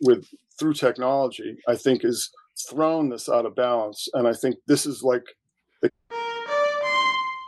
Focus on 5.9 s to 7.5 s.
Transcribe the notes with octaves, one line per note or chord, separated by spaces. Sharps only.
A#4
D5
C6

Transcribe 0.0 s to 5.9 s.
with through technology, I think is thrown this out of balance, and I think this is like the